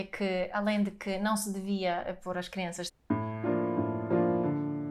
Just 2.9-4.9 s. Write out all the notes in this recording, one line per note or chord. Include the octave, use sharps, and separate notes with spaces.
A2
F3 A#3 D4 F4
A2
F3 A#3 D4 F4
D3